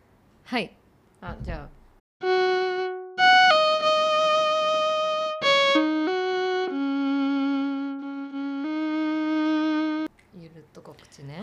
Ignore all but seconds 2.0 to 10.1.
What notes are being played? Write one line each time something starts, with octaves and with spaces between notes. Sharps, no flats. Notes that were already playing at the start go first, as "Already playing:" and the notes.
F#4
F#5
D#5
D#5
C#5
D#4
F#4
C#4
C#4
C#4
D#4